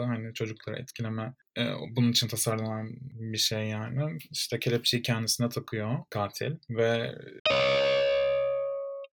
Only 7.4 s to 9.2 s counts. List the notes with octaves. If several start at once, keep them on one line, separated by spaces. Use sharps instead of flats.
C#5 D#5